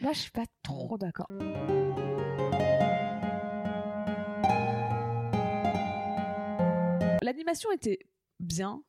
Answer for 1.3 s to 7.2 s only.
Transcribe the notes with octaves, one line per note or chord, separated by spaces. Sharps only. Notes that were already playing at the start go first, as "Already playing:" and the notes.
Already playing: G3
D#4
C#3
G4
C#3 G#4
A#4
C#3 C5
F5
D#5
G#3 F5
G#3
G#3
G#3
G5
A#2 G#5
A#2
G#3 G5
F5
G#3 G5
G#3
F3
G#3 D#5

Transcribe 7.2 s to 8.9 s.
L'animation était bien.